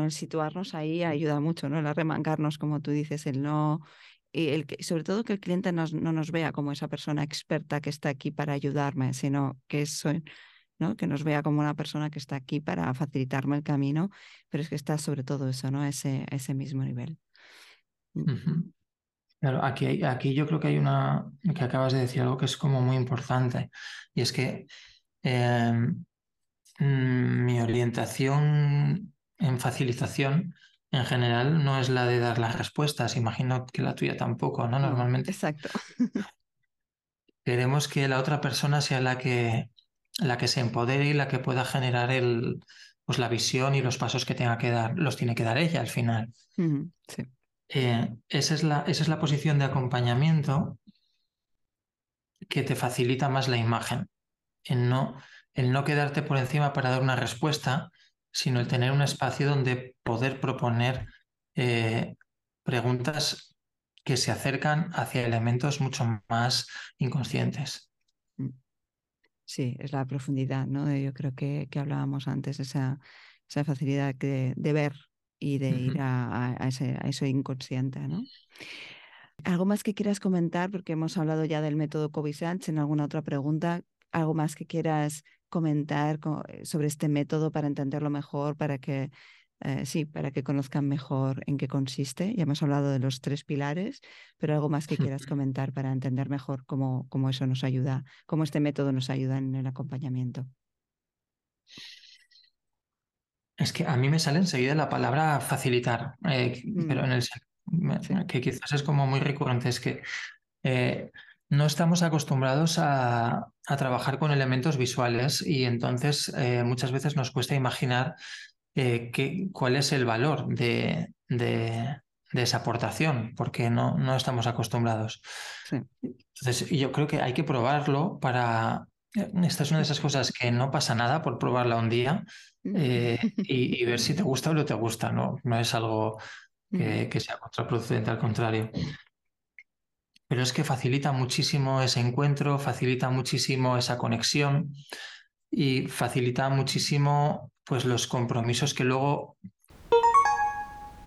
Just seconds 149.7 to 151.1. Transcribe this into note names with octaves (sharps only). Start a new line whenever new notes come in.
A#4
A#5
C#6
G#5